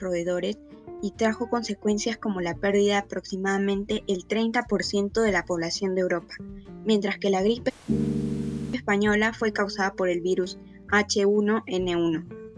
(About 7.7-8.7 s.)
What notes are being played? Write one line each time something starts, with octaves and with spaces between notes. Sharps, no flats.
D2 D3 G3 A#3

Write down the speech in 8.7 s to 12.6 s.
española fue causada por el virus H1N1,